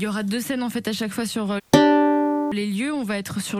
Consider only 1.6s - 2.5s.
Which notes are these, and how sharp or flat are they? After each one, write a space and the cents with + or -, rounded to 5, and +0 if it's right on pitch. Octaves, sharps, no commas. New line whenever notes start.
D4 +0 G4 +0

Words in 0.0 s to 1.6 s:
y aura deux scènes en fait à chaque fois sur euh,